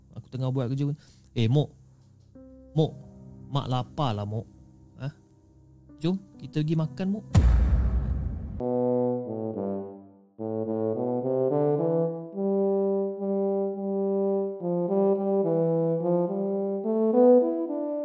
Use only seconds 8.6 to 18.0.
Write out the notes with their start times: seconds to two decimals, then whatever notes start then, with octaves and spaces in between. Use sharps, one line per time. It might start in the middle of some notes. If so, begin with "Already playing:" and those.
Already playing: B2
9.26 A2
9.54 G2
10.39 A2
10.66 A2
10.95 B2
11.22 C3
11.51 D3
11.79 E3
12.35 G3
13.20 G3
13.76 G3
14.60 F3
14.89 G3
15.16 G3
15.44 E3
16.01 F3
16.28 G3
16.85 A3
17.13 B3
17.42 E4
17.69 D4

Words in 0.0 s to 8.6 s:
Aku tengah buat kerja Eh Mok. Mok Mak lapar lah Mok. Ha? Jom kita pergi makan Mok.